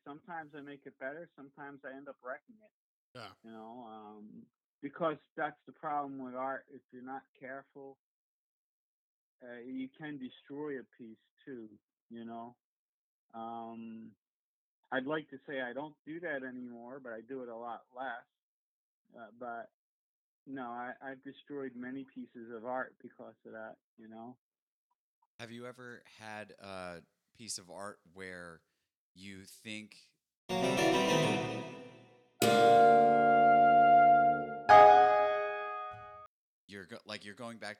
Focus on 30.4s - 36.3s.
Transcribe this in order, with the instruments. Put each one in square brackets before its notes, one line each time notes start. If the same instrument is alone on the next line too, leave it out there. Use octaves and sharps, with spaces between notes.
[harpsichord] F#3 A#3
C3 G3 A4
E3 F#3 F4 A4 A#4 D5
G3 B3 C4
D#3 A3 B3 C4 D#4
C2 B2 A4
[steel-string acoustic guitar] D2 A#3 [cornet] F5
[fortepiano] G#4 D#5 F#5 G#5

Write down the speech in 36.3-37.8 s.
you're go- like you're going back